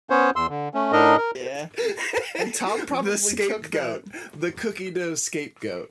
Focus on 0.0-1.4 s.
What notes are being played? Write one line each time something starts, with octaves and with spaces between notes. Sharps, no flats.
B3 C#4 C5 C#5
E2 C6 E6
D3
A3 C#4
A2 D4 D#4 A#4 D#5
A#4